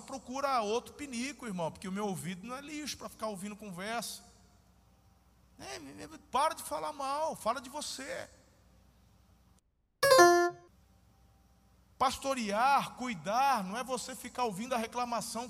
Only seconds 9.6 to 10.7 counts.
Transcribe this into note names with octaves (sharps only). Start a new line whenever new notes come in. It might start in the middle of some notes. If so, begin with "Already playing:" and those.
C#5
C5
F4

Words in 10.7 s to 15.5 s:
Pastorear, cuidar, não é você ficar ouvindo a reclamação